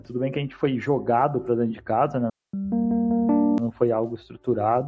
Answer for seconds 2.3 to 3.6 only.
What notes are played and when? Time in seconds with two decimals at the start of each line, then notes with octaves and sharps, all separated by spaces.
2.53 G3
2.72 A#3
2.91 A#3
3.11 A#3
3.29 D4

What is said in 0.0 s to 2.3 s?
Tudo bem que a gente foi jogado para dentro de casa, né?